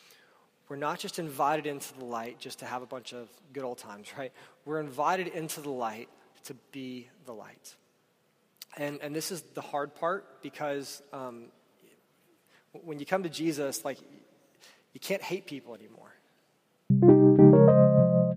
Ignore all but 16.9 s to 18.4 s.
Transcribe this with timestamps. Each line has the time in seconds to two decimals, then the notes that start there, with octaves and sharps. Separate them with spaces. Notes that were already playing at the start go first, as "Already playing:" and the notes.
Already playing: C3 G3
17.02 F4
17.08 D#4 G4
17.39 C#3 F3 G#3 D#4 G4
17.53 A#4 C#5
17.68 C5 D#5
17.97 C3 F3 G#3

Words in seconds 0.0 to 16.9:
We're not just invited into the light just to have a bunch of good old times, right? We're invited into the light to be the light. And, and this is the hard part because um, when you come to Jesus, like, you can't hate people anymore.